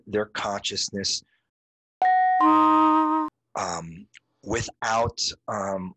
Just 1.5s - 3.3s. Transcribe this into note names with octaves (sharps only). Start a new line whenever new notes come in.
F#5 A#6
D#4 C6